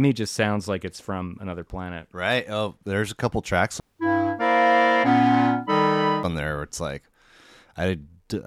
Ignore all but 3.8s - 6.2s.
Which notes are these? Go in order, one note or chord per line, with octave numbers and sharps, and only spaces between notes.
G2 E4
A#3 E4 A#4 C5 D5 F5
A#2 B3 C#4
D#3 G3 D#4 A4 B5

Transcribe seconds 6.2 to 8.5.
on there where it's like, I,